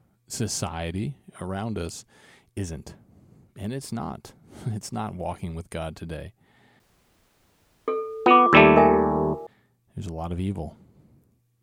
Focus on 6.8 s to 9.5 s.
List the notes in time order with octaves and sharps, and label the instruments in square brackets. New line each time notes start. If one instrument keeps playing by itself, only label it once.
[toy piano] A4
[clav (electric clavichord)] B3 [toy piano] F4 D6
[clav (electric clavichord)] D#2 G3 A3 [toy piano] E6
[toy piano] A#4 E5 G#5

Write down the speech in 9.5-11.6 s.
There's a lot of evil.